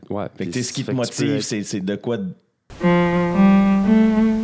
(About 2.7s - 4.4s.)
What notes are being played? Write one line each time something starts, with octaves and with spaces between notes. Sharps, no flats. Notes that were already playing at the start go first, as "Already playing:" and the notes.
F3
G3
A3